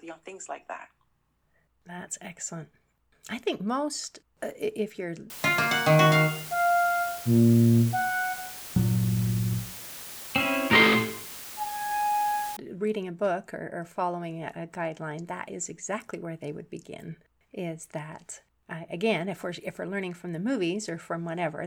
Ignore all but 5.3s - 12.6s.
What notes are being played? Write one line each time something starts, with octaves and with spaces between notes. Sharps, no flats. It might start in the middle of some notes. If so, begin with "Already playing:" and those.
F4
A#3
F#5
D#3
F#4
F5
F5
A#2
F#5
G1 A#2 F#3
C4 C#4 E4
A2 G4 A4 A#4 D#5 C6
C6
G#5